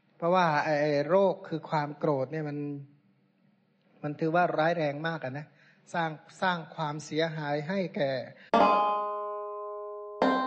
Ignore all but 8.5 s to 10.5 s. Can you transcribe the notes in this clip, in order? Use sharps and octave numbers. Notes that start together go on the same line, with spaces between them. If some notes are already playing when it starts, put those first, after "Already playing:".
A#3
G#3
C4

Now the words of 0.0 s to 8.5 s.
เพราะว่าไอ้โรคคือความโกรธเนี่ยมันมันถือว่าร้ายแรงมากนะสร้างสร้างความเสียหายให้แก่